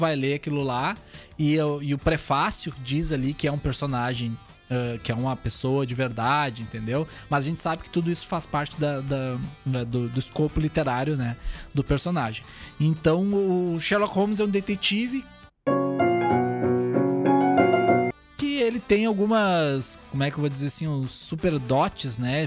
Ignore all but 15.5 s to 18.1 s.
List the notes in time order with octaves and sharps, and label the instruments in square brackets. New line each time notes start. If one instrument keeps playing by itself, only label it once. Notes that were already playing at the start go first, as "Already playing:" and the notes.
[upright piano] C#3 F#3 C#5
A#2 F3 F5
G#5
B2 F#3 F#5
B2 F#3
C#3 F#3
C#3 F#3 G#5
F#5
A#2 F#3 F5
F5
B2 F#3 F5